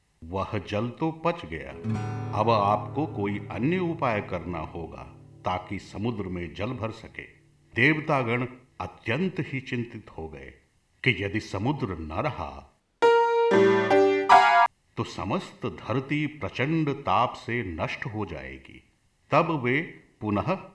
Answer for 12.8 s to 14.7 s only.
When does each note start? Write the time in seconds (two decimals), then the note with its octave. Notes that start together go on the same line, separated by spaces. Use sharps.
13.02 A#4
13.51 A2 G3
13.90 D4 G4
14.29 F5 F#5 G#5 A#5 B5 D6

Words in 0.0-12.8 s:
वह जल तो पच गया। अब आपको कोई अन्य उपाय करना होगा ताकि समुद्र में जल भर सके देवतागण अत्यंत ही चिंतित हो गए कि यदि समुद्र न रहा